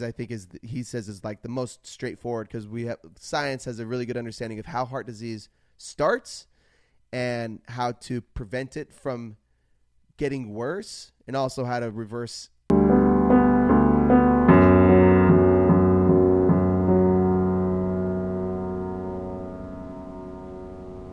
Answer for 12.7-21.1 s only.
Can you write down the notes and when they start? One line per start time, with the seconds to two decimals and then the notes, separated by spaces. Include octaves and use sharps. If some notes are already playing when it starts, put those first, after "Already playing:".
Already playing: D2 D3 G3
12.90 B3
13.30 B3
13.69 D2
14.10 B3
14.49 F#2
14.89 F#3
15.29 F#2
15.69 F#2
16.09 F#2
16.49 F#2
16.88 F#3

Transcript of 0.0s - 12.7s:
I think, is he says is like the most straightforward because we have science has a really good understanding of how heart disease starts and how to prevent it from getting worse, and also how to reverse